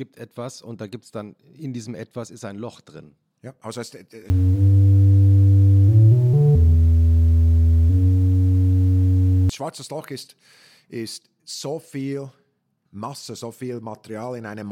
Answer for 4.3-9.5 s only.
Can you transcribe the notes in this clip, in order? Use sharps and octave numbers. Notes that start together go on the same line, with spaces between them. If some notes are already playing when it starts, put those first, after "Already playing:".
Already playing: F#2
G2
A2
B2
D3
E2
F#2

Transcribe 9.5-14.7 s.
schwarzes Loch ist, ist so viel Masse, so viel Material in einem